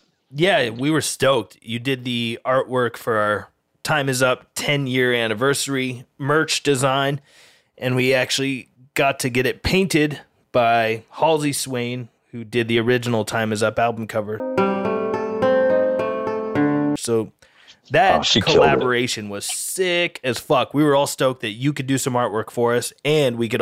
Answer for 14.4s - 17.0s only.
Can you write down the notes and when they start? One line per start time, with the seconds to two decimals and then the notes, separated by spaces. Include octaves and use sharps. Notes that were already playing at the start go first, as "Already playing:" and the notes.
Already playing: C4 D#4
14.58 G3
14.85 A3
15.14 A4
15.42 C4
15.70 D#4
15.99 A3
16.27 A4
16.55 D3